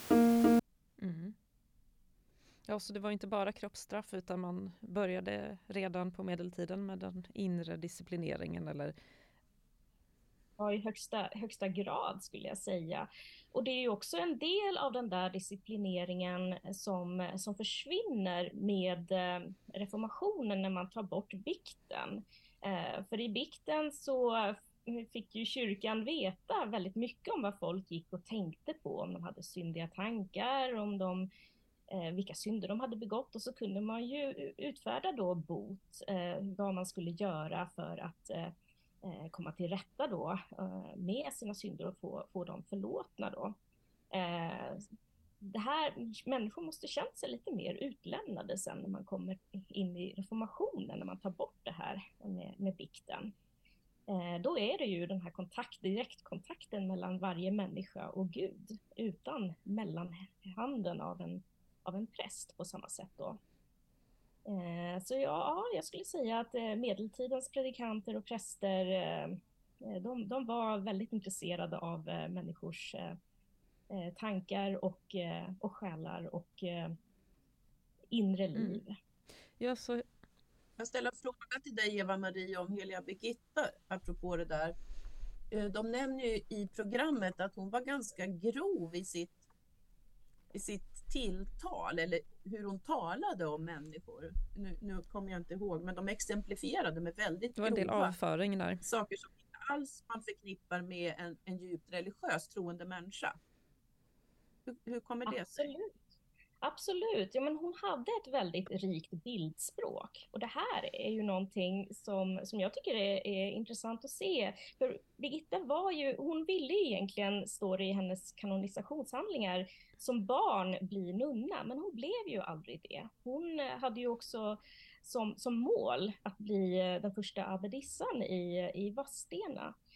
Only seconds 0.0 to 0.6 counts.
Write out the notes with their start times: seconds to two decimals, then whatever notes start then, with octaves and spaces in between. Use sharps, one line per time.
0.10 A#3
0.44 A#3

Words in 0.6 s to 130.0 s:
Mm. Ja, så det var inte bara kroppsstraff utan man började redan på medeltiden med den inre disciplineringen eller Ja, i högsta, högsta grad skulle jag säga. Och det är ju också en del av den där disciplineringen som, som försvinner med eh, reformationen när man tar bort bikten. Eh, för i bikten så fick ju kyrkan veta väldigt mycket om vad folk gick och tänkte på, om de hade syndiga tankar, om de eh, Eh, vilka synder de hade begått och så kunde man ju utfärda då bot, eh, vad man skulle göra för att eh, eh komma till rätta då eh, med sina synder och få, få dem förlåtna då. Eh, det här, människor måste känna sig lite mer utlämnade sen när man kommer in i reformationen, när man tar bort det här med, med bikten. Eh, då är det ju den här kontakt, direktkontakten mellan varje människa och Gud utan mellanhanden av en av en präst på samma sätt då. Eh, så ja, jag skulle säga att eh, medeltidens predikanter och präster, eh, de, de var väldigt intresserade av människors tankar och, och själar och inre mm. liv. Mm. Ja, så... Jag ställer en fråga till dig Eva-Marie om heliga Birgitta, apropå det där. De nämner ju i programmet att hon var ganska grov i sitt i sitt tilltal eller hur hon talade om människor. Nu, nu kommer jag inte ihåg, men de exemplifierade med väldigt Det var en del avföring där. Saker som inte alls man förknippar med en, en djupt religiös troende människa. Hur, hur kommer det sig? Absolut. Ja, men hon hade ett väldigt rikt bildspråk. Och det här är ju någonting som, som jag tycker är, är intressant att se. För Birgitta var ju, hon ville egentligen, står det i hennes kanonisationshandlingar, som barn bli nunna, men hon blev ju aldrig det. Hon eh, hade ju också som, som mål att bli eh, den första abbedissan i, i Vadstena.